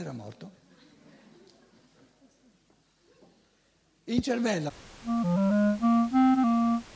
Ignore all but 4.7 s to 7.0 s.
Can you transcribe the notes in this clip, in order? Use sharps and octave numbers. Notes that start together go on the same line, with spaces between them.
A#3
F3
G3
G#3
A#3
C4
C4
A#3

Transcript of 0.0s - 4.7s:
era morto. Il cervello